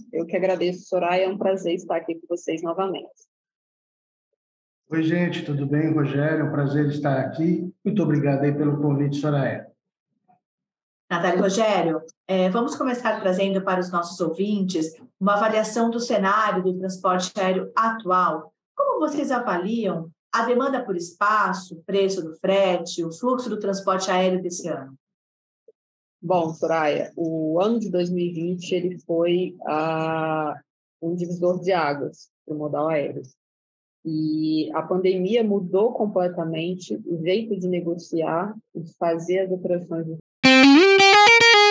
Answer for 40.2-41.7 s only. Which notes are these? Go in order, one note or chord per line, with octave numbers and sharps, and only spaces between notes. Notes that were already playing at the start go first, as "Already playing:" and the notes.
C4
C#4
G4
G4
G#4
A#4
A#4
G#4